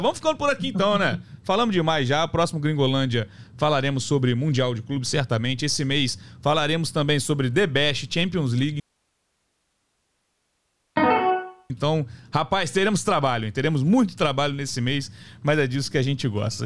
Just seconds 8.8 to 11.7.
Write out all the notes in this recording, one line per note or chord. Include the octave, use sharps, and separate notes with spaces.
D#4
B3
A4
F#4